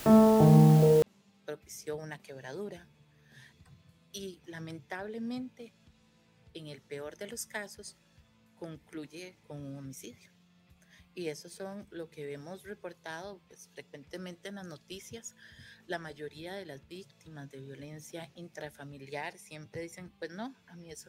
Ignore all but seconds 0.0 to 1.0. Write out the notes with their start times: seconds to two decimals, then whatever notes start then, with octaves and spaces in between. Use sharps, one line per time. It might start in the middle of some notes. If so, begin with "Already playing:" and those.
0.06 A3
0.40 D#3
0.82 A#4